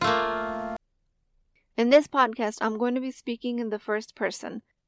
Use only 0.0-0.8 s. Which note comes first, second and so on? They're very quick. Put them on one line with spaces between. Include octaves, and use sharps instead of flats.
F4 A3 A#3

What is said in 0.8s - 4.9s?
In this podcast, I'm going to be speaking in the first person,